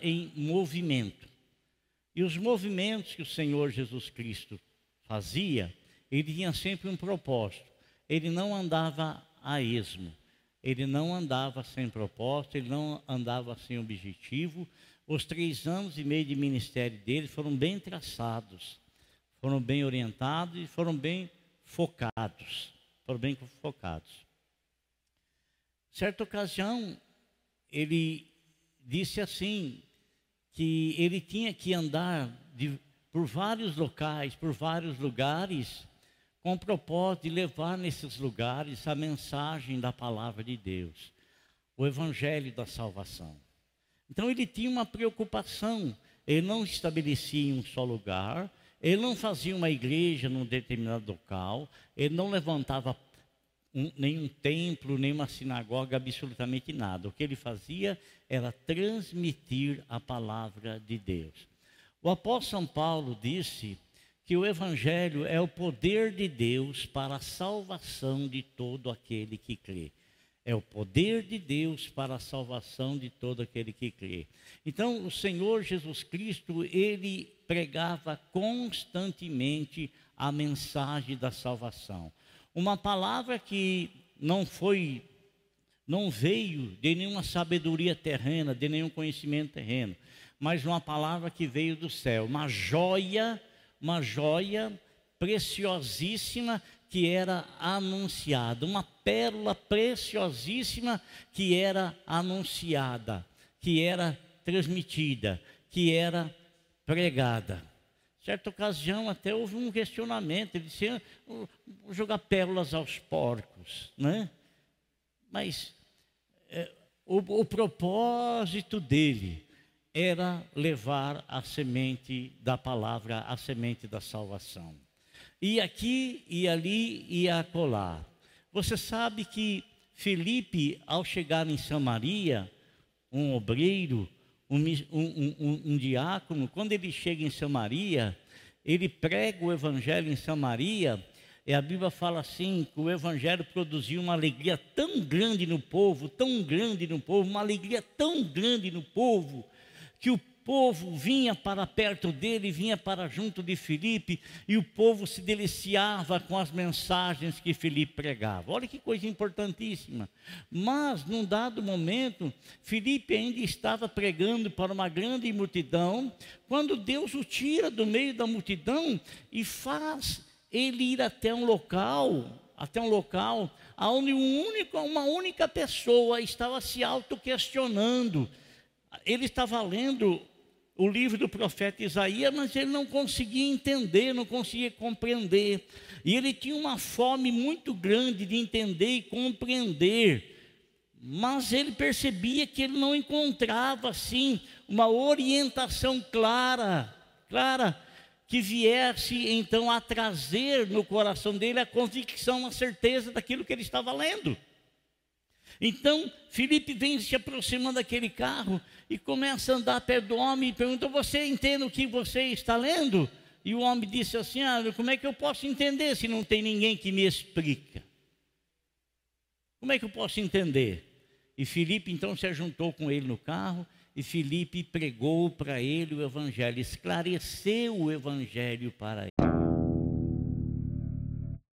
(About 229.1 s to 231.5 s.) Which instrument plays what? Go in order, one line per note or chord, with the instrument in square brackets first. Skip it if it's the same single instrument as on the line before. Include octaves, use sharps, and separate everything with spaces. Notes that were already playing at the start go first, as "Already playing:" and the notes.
[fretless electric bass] D1 E2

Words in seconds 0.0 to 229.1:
em movimento. E os movimentos que o Senhor Jesus Cristo fazia, ele tinha sempre um propósito. Ele não andava a esmo. Ele não andava sem propósito, ele não andava sem objetivo. Os três anos e meio de ministério dele foram bem traçados, foram bem orientados e foram bem focados. Foram bem focados. Certa ocasião, ele disse assim, que ele tinha que andar de, por vários locais, por vários lugares, com o propósito de levar nesses lugares a mensagem da palavra de Deus, o evangelho da salvação. Então ele tinha uma preocupação, ele não estabelecia em um só lugar, ele não fazia uma igreja num determinado local, ele não levantava um, nenhum templo, nenhuma sinagoga, absolutamente nada. O que ele fazia era transmitir a palavra de Deus. O apóstolo São Paulo disse que o Evangelho é o poder de Deus para a salvação de todo aquele que crê. É o poder de Deus para a salvação de todo aquele que crê. Então, o Senhor Jesus Cristo, ele pregava constantemente a mensagem da salvação. Uma palavra que não foi, não veio de nenhuma sabedoria terrena, de nenhum conhecimento terreno, mas uma palavra que veio do céu, uma joia uma joia preciosíssima que era anunciada, uma pérola preciosíssima que era anunciada, que era transmitida, que era pregada. Certa ocasião até houve um questionamento, ele disse, ah, vou jogar pérolas aos porcos, né? Mas é, o, o propósito dele era levar a semente da palavra, a semente da salvação. E aqui e ali e acolá. Você sabe que Felipe, ao chegar em Samaria, um obreiro, um, um, um, um, diácono, quando ele chega em Samaria, ele prega o evangelho em Samaria, e a Bíblia fala assim: que o evangelho produziu uma alegria tão grande no povo, tão grande no povo, uma alegria tão grande no povo, que o povo vinha para perto dele, vinha para junto de Filipe, e o povo se deliciava com as mensagens que Filipe pregava. Olha que coisa importantíssima. Mas, num dado momento, Filipe ainda estava pregando para uma grande multidão, quando Deus o tira do meio da multidão e faz ele ir até um local, até um local onde um único, uma única pessoa estava se auto-questionando ele estava lendo o livro do profeta Isaías, mas ele não conseguia entender, não conseguia compreender. E ele tinha uma fome muito grande de entender e compreender. Mas ele percebia que ele não encontrava assim uma orientação clara, clara que viesse então a trazer no coração dele a convicção, a certeza daquilo que ele estava lendo. Então, Felipe vem se aproximando daquele carro e começa a andar perto do homem e pergunta: Você entende o que você está lendo? E o homem disse assim: ah, Como é que eu posso entender se não tem ninguém que me explica? Como é que eu posso entender? E Filipe então se juntou com ele no carro e Filipe pregou para ele o evangelho, esclareceu o evangelho para